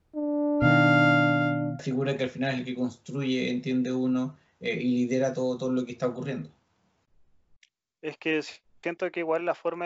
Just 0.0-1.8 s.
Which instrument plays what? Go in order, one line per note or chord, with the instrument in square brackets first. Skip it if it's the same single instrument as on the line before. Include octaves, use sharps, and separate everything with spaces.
[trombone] D4
[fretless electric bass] B2 D#3 [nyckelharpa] F5